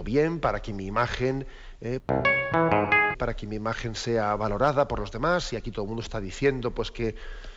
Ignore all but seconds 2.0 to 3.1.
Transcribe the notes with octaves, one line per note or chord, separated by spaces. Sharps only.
C2
C#5
E3
G#2
G#4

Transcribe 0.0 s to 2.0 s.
bien, para que mi imagen, eh,